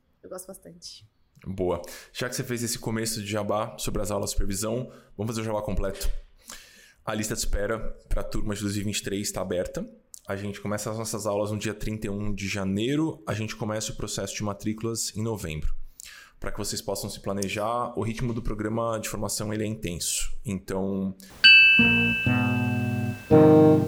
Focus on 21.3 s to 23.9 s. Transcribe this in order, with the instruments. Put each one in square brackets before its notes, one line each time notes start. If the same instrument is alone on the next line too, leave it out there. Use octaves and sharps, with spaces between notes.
[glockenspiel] G6 E7 F#7
[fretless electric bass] A#1 F#2 A#3
G#2 B2
[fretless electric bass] G#2 C3 F3 [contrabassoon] D#3